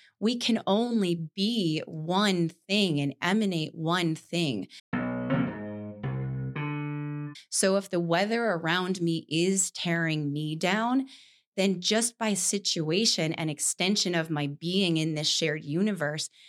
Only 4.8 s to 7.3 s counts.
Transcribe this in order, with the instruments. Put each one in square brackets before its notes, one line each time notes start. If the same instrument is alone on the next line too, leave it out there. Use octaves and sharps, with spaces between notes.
[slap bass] B1
D2 C3 F3 A#3
G#2
C2
D3